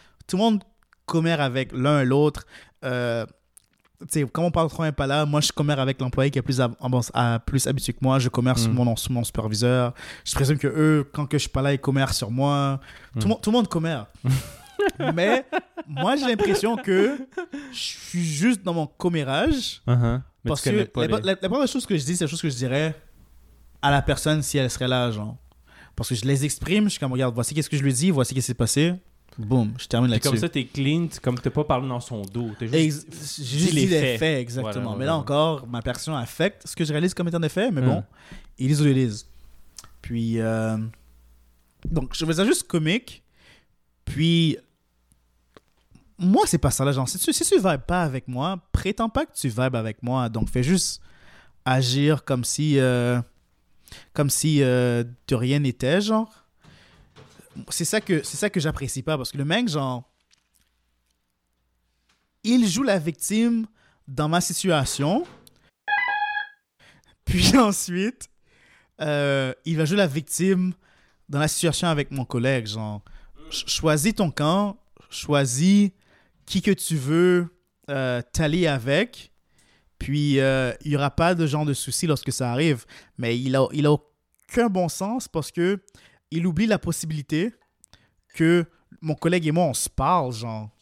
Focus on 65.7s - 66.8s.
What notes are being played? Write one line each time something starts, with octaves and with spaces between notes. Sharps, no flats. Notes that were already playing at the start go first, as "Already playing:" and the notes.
G#5
B5
G#5